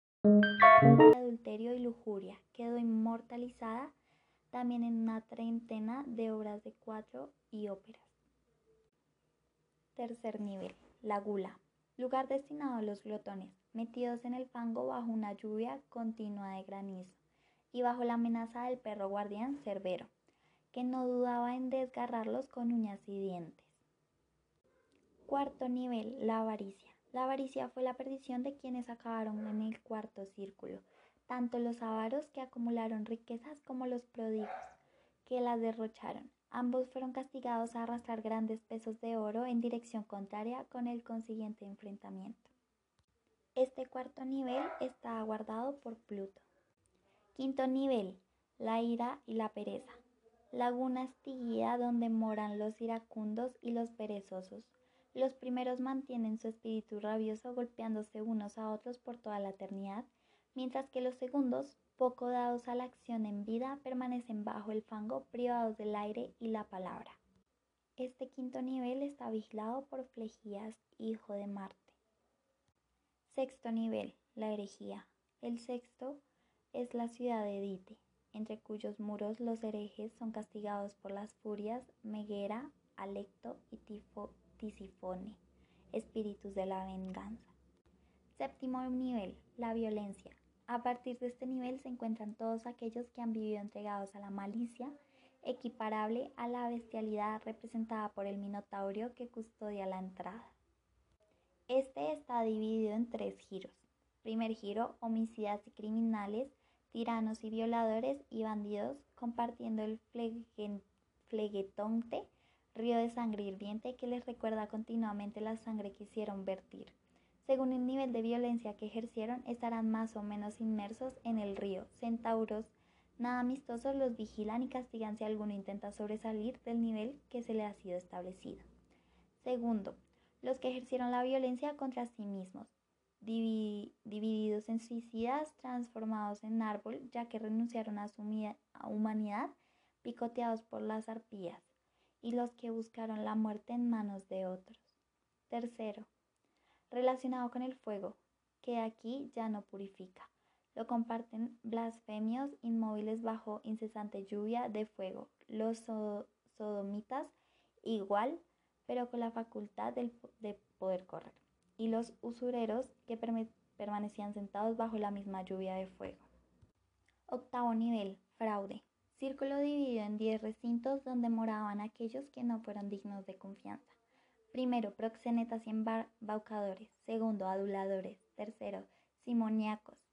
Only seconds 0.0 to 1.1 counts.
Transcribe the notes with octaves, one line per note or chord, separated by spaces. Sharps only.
G#3
G6
E5 F5 C#6 A6 B6
C#3 A#3
D#4 A4 A#5